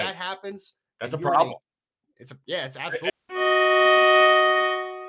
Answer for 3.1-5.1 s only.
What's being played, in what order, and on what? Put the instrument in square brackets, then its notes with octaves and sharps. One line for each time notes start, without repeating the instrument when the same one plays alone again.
[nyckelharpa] F#4 D#5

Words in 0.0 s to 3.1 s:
that happens, that's a problem. It's a yeah, it's absolutely.